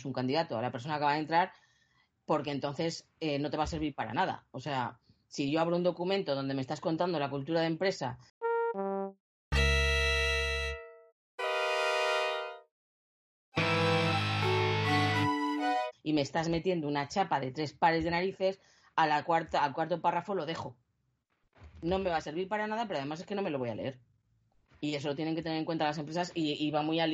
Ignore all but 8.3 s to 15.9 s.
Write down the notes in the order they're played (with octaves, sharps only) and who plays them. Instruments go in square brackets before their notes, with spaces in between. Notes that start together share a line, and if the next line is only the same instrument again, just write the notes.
[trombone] A#4
G3
[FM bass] C#2 [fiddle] A#4 E5
[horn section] G4 A#4 B4 D#5 F5
[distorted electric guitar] G#2 D#3 [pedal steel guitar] E3 E4 [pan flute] B4 [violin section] G5 E6
[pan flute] F#4 [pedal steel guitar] A4
[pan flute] D4 [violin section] F#5 C#6 B6
[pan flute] D4 [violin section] B5
[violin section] B4 D#5 F#5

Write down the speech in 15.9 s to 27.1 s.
y me estás metiendo una chapa de tres pares de narices, a la cuarta, al cuarto párrafo lo dejo. No me va a servir para nada, pero además es que no me lo voy a leer. Y eso lo tienen que tener en cuenta las empresas y, y va muy al